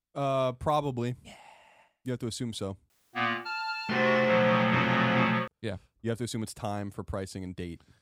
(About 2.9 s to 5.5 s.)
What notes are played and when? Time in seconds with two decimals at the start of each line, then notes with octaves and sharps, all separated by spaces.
3.15 A#2 A#3 B3
3.45 A5 F6
3.90 C3 A3 F#4 C5 A6
4.27 B2 F3 F#3
4.73 C3 A3